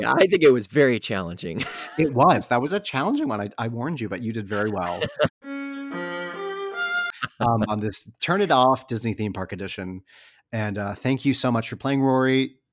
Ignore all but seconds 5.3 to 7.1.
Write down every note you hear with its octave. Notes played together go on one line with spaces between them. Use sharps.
C#4
F3
G4
F5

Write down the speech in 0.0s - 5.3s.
I think it was very challenging. It was. That was a challenging one. I, I warned you, but you did very well